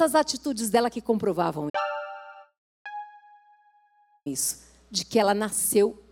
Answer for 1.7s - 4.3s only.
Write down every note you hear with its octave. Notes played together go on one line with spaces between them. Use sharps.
D5 G5 A5 E6 F6
G#5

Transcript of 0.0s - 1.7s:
as atitudes dela que comprovavam